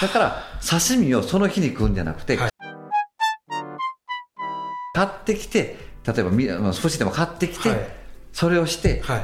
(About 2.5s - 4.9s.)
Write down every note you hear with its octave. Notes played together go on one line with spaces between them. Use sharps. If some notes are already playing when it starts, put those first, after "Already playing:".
D#3 G3 B3 G5
G#5
A5
D3 F#3 B3 D4 F4 A#5
C6
B5
D#3 G3 C4 E4 B5